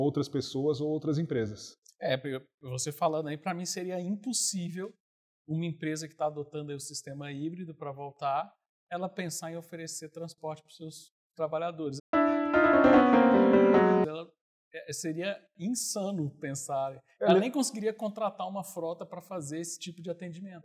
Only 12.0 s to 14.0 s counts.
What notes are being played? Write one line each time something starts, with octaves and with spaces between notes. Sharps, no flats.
D4 E4
D#4 F4
D4 E4
C#4 D#4
C4 D4
B3 C#4
A#3 C4
G3
G3
F#3 G#3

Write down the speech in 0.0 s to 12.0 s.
outras pessoas ou outras empresas. É, você falando aí, para mim seria impossível uma empresa que está adotando o sistema híbrido para voltar, ela pensar em oferecer transporte para os seus trabalhadores.